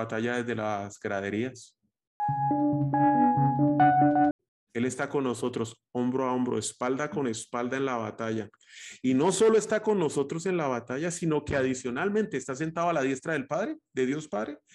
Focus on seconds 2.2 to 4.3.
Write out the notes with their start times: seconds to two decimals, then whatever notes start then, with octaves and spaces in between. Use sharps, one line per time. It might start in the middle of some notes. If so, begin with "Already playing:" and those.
Already playing: G#5
2.29 C#3
2.51 D4
2.72 C#3
2.93 D4 G#5
3.15 B3
3.37 C#3
3.59 D4
3.80 C#3 F#5
4.02 D4
4.16 F#5